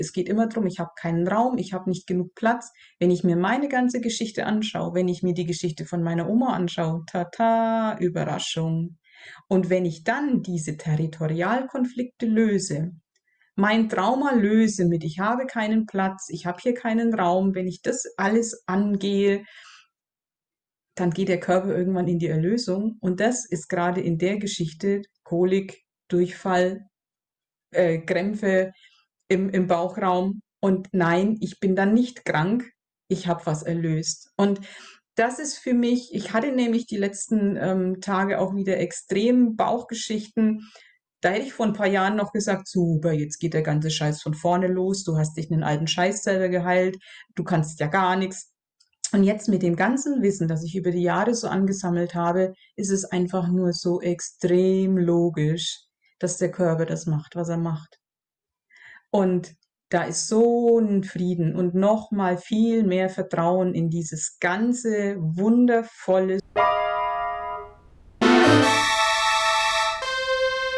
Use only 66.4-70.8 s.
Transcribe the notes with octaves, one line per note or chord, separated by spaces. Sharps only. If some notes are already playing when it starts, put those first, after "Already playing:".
G#4 D#5 F5 B5 D6
A3 B3 F4 F#4 A4
A2 C4 D4 A4 D#5 G6
E5 A5 C#6 D6 E6 A#6
C5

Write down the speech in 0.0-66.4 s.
Es geht immer darum, ich habe keinen Raum, ich habe nicht genug Platz. Wenn ich mir meine ganze Geschichte anschaue, wenn ich mir die Geschichte von meiner Oma anschaue, tata, Überraschung. Und wenn ich dann diese Territorialkonflikte löse, mein Trauma löse mit, ich habe keinen Platz, ich habe hier keinen Raum, wenn ich das alles angehe, dann geht der Körper irgendwann in die Erlösung. Und das ist gerade in der Geschichte Kolik, Durchfall, äh, Krämpfe im, im Bauchraum. Und nein, ich bin dann nicht krank. ich habe was erlöst. Und das ist für mich, ich hatte nämlich die letzten ähm, Tage auch wieder extrem Bauchgeschichten. Da hätte ich vor ein paar Jahren noch gesagt, super, jetzt geht der ganze Scheiß von vorne los, du hast dich einen alten Scheiß selber geheilt, du kannst ja gar nichts. Und jetzt mit dem ganzen Wissen, das ich über die Jahre so angesammelt habe, ist es einfach nur so extrem logisch, dass der Körper das macht, was er macht. Und da ist so ein Frieden und noch mal viel mehr Vertrauen in dieses ganze wundervolle